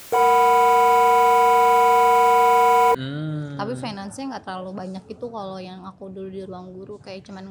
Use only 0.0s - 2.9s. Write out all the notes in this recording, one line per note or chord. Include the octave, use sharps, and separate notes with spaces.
A#4 F#5 B5